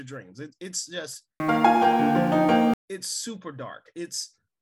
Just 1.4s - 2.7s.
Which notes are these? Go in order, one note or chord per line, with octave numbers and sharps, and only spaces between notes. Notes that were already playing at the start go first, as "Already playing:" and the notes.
Already playing: D#3
A#3 F5
F4 G#5
A#3 G5
D3
F3
D#4
A#3 G5